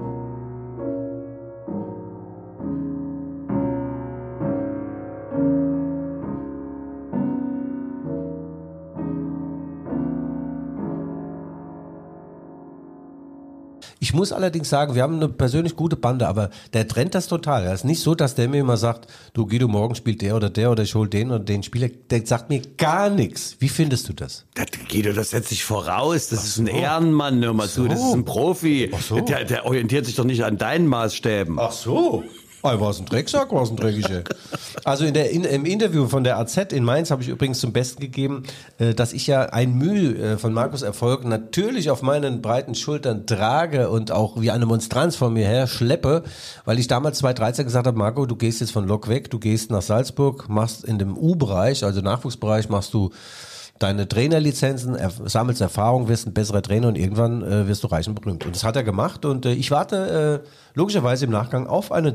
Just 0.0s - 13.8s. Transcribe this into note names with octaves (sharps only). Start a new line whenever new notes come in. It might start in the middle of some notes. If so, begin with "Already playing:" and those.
Already playing: C#2 B2 F#3 A#3
A#2 A#3 C#4 E4
A#1 G#2 F#3 A#3 D#4
E2 C#3 G#3 D#4
C#2 B2 F#3 C#4
G#2 D#3 A#3 C#4 E4
E2 C#3 E3 A#3 C#4
C#2 C#3 G#3 D#4
F#2 C#3 F#3 B3 D#4
E2 D#3 A#3 C#4 E4
F#1 E2 C#3 G#3 D#4
C#2 C#3 E3 B3
F#1 F#2 E3 G#3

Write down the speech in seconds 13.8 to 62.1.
Ich muss allerdings sagen, wir haben eine persönlich gute Bande, aber der trennt das total. Es ist nicht so, dass der mir immer sagt, du Guido, morgen spielt der oder der oder ich hol den oder den Spieler. Der sagt mir gar nichts. Wie findest du das? Das, Guido, das setzt sich voraus. Das ist ein Ehrenmann, hör mal zu. Das ist ein Profi. Ach so. Der, der orientiert sich doch nicht an deinen Maßstäben. Ach so. Ah, war ein Drecksack, war ein Dreckiger. Also in der, in, im Interview von der AZ in Mainz habe ich übrigens zum Besten gegeben, äh, dass ich ja ein Mühe äh, von Markus Erfolg natürlich auf meinen breiten Schultern trage und auch wie eine Monstranz vor mir her schleppe, weil ich damals 2013 gesagt habe, Marco, du gehst jetzt von Lok weg, du gehst nach Salzburg, machst in dem U-Bereich, also Nachwuchsbereich, machst du deine Trainerlizenzen, er, sammelst Erfahrung, wirst ein besserer Trainer und irgendwann äh, wirst du reich und berühmt. Und das hat er gemacht und äh, ich warte äh, logischerweise im Nachgang auf einen